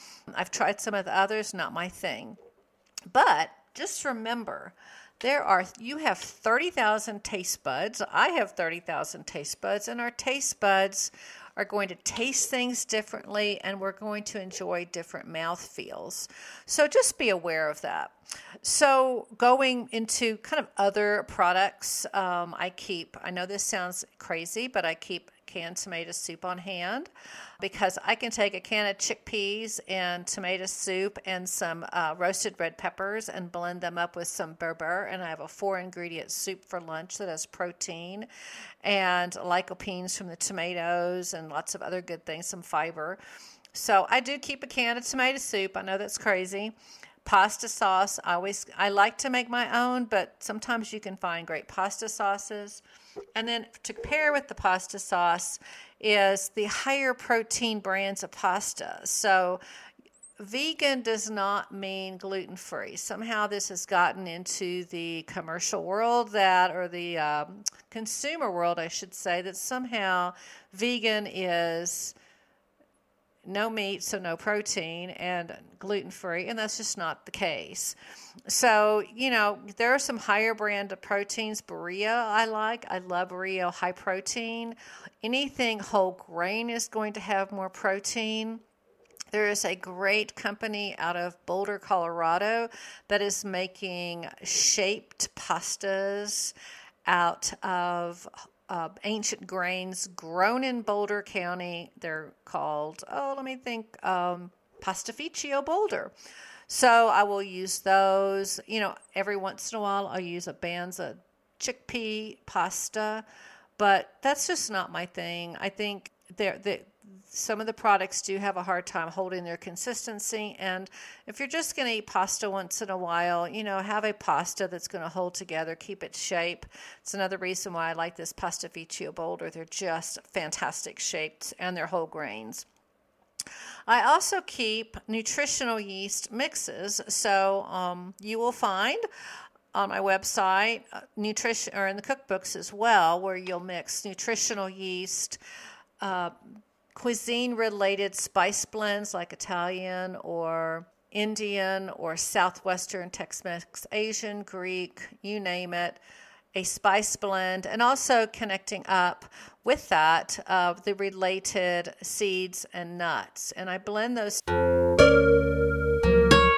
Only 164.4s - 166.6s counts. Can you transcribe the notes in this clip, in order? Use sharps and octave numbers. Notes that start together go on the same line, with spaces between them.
F2
D2 C#4 A#4 C#5 D5
C#2 F3 F#3 A#3
C#5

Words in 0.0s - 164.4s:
I've tried some of the others, not my thing. But just remember there are you have 30,000 taste buds. I have 30,000 taste buds and our taste buds are going to taste things differently and we're going to enjoy different mouth feels. So just be aware of that. So going into kind of other products, um, I keep, I know this sounds crazy, but I keep canned tomato soup on hand because I can take a can of chickpeas and tomato soup and some uh, roasted red peppers and blend them up with some berbere. And I have a four ingredient soup for lunch that has protein and lycopenes from the tomatoes and lots of other good things, some fiber. So I do keep a can of tomato soup. I know that's crazy pasta sauce i always i like to make my own but sometimes you can find great pasta sauces. And then to pair with the pasta sauce is the higher protein brands of pasta. So vegan does not mean gluten free somehow this has gotten into the commercial world that or the um, consumer world i should say that somehow vegan is no meat, so no protein, and gluten free, and that's just not the case. So, you know, there are some higher brand of proteins. Barilla, I like. I love Barilla high protein. Anything whole grain is going to have more protein. There is a great company out of Boulder, Colorado that is making shaped pastas out of uh, ancient grains grown in Boulder County. They're called, oh, let me think, um, Pastificio Boulder. So I will use those. You know, every once in a while I'll use a Banza chickpea pasta, but that's just not my thing. I think they're, they some of the products do have a hard time holding their consistency. And if you're just going to eat pasta once in a while, you know, have a pasta that's going to hold together, keep its shape. It's another reason why I like this pasta Pastificio Boulder. They're just fantastic shapes and they're whole grains. I also keep nutritional yeast mixes. So um, you will find on my website uh, nutrition or in the cookbooks as well, where you'll mix nutritional yeast. Uh, cuisine related spice blends like Italian or Indian or Southwestern Tex Mex, Asian, Greek, you name it, a spice blend, and also connecting up with that uh, the related seeds and nuts. And I blend those